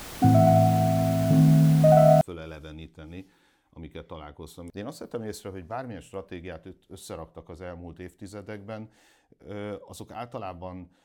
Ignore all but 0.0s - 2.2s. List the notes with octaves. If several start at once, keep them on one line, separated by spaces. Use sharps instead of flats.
A2 E3 A3 C4 F#5
E5
F#5
D#3 A3 C4
D#5
F#5
E5